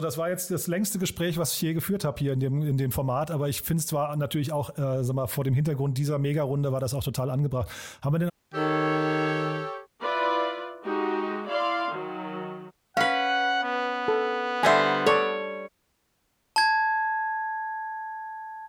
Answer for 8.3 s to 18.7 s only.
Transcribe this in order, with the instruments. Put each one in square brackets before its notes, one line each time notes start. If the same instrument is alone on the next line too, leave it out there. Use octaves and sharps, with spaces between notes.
[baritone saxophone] D#3 [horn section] G4 A4 C#5
[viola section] E4 F4 B4 D5
G#3 D#4 F#4 G4
E4 D5 F5 C6
D#3 F#3
[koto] C#4 B4 [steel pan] F5 [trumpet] F#5
[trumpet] B3
[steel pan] A4
[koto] D3 G3 C5 [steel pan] E5 G#5
[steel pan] A4 D5 C#6 [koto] C#5
[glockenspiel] A5 G#6